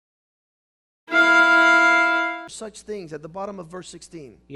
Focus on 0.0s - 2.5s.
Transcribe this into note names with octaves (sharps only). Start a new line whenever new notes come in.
E4 F5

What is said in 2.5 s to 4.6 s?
such things at the bottom of verse 16? Y